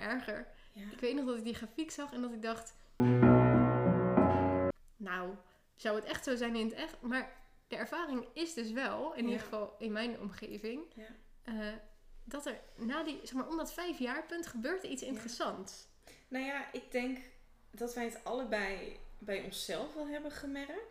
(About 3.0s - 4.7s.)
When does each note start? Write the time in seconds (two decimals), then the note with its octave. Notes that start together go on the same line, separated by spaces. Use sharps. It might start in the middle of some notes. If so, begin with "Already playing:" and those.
Already playing: B2
3.22 B1
3.54 B1
3.86 F#3
4.17 F#2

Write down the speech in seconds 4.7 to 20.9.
nou, zou het echt zo zijn in het echt? Maar de ervaring is dus wel, in ieder geval in mijn omgeving, Ja. eh, dat er na die, zeg maar, om dat vijf jaar punt gebeurt er iets interessants. Nou ja, ik denk dat wij het allebei bij onszelf wel hebben gemerkt.